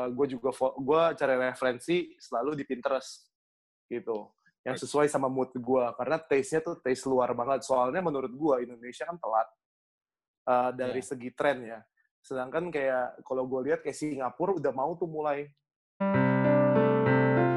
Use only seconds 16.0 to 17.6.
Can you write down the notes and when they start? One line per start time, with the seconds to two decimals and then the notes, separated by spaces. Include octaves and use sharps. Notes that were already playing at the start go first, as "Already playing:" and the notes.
Already playing: G3
16.14 C3
16.44 D4
16.75 A3
17.06 C3
17.37 F4